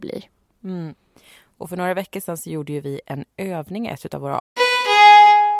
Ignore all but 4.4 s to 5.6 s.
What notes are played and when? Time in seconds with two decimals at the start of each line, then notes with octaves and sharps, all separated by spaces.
4.57 B4
4.87 G#4